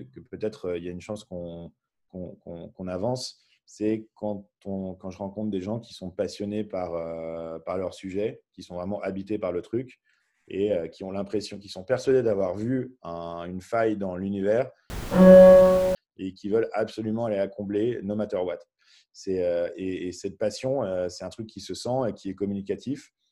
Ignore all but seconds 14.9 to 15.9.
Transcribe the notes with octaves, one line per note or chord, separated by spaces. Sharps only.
F#3